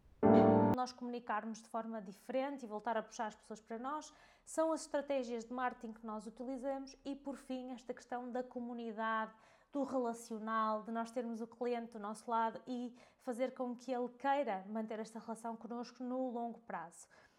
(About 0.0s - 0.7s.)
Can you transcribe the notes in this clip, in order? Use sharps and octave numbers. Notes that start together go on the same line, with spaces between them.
A2 G3 A3 D4
A#3
A3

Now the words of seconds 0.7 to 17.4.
nós comunicarmos de forma diferente e voltar a puxar as pessoas para nós. São as estratégias de marketing que nós utilizamos e, por fim, esta questão da comunidade, do relacional, de nós termos o cliente do nosso lado e fazer com que ele queira manter esta relação connosco no longo prazo.